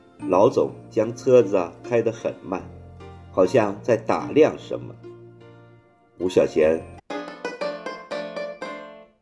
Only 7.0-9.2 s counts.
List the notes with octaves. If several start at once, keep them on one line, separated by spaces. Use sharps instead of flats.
F3 B3 D4 G#4
A4
B4
F3 A3 D4 D5
C5
F3 A3 D4 D5
D5
F3 A3 D4 C5